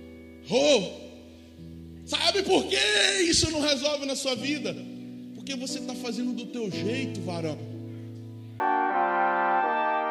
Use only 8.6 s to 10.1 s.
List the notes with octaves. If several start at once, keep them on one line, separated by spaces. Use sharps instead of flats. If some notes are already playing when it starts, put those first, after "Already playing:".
Already playing: A#3 D4 F#4 G5 A5
G3 C4 F4
A#3 D#4 G4